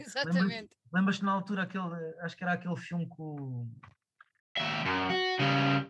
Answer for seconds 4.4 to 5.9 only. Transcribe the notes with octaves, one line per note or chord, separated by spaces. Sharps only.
D#2 E5
F#2
F#4
C#3 G3